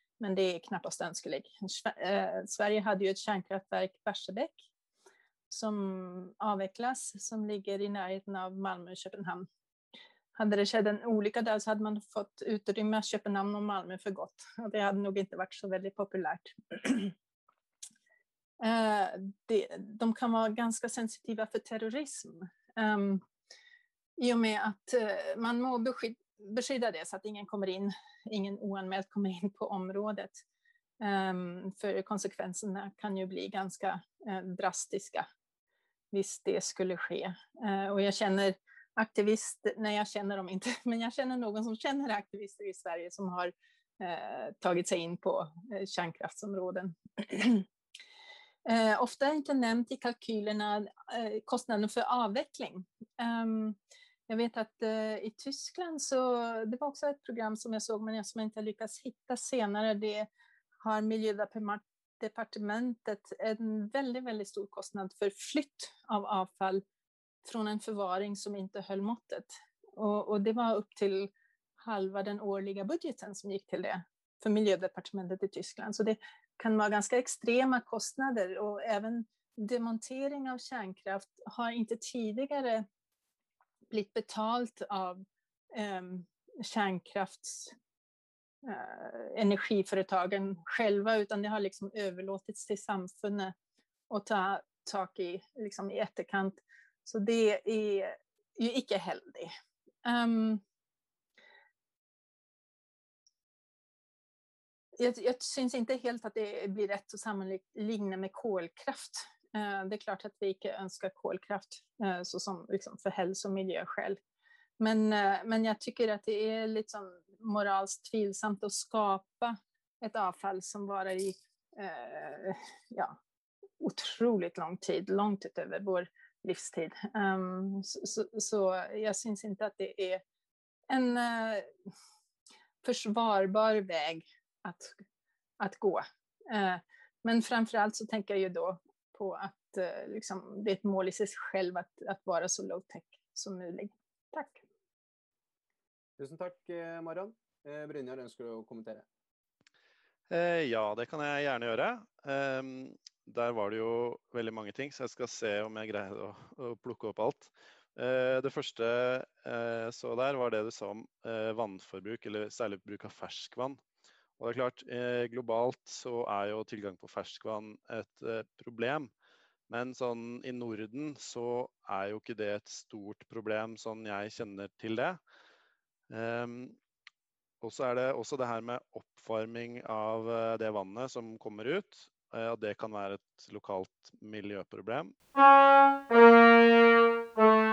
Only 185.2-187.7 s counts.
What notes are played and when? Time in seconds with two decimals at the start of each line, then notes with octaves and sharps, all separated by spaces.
185.37 C#4
186.12 A#3
187.38 A3